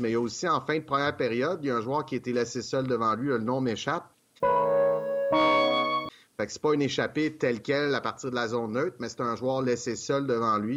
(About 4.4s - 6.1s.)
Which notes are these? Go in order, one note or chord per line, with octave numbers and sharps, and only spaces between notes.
D#3 A3 B4 C#5
C#3 B3 D#4 C#6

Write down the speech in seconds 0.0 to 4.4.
Mais il y a aussi en fin de première période, il y a un joueur qui a été laissé seul devant lui, le nom m'échappe.